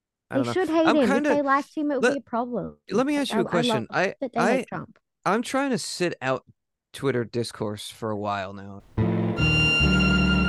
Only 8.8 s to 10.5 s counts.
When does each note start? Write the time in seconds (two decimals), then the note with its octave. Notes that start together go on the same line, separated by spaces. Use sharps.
8.98 A2 F3
9.38 A#1 D#2 D#3 F6
9.80 C#2 D3 F#3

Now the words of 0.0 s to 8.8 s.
I They don't know. should hate I'm him. If kind of they liked him, it would be a problem. let me ask you a question. I, they I, Trump. I'm trying to sit out Twitter discourse for a while now.